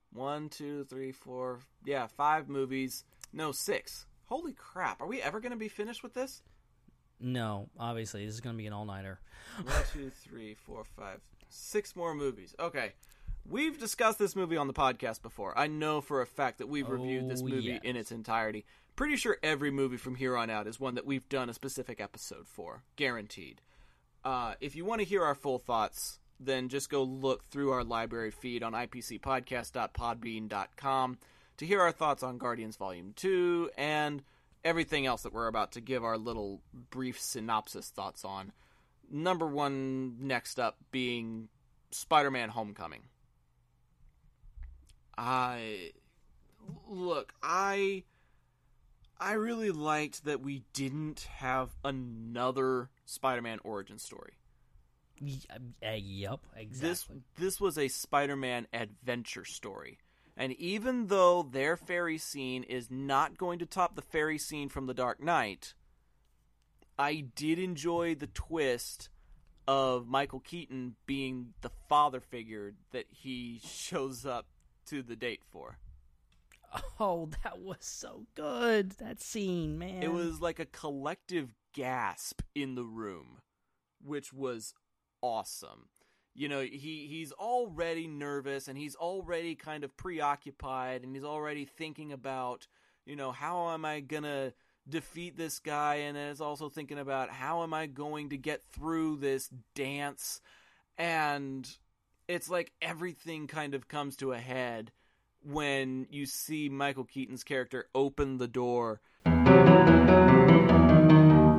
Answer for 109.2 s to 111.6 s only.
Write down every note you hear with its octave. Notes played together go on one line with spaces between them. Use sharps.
E2
C3 F#3
E3 F#3
E2 E3
E2 F#3
C3
E3
E2
D#3
D#3
D#2